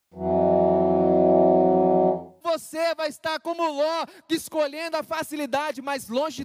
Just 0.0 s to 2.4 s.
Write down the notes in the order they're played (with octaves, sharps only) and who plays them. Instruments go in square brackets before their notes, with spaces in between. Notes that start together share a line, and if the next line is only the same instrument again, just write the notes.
[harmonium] F2 E3 F#3